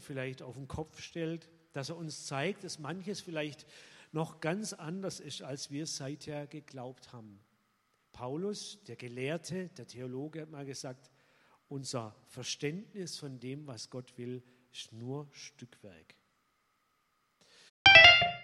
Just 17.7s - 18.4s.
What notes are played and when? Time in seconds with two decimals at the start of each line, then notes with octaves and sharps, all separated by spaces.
17.86 G5
17.95 E5
18.04 F5